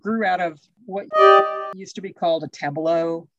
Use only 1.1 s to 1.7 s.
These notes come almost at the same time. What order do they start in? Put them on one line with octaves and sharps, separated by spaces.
D#5 D5 G4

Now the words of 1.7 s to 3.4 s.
used to be called a tableau,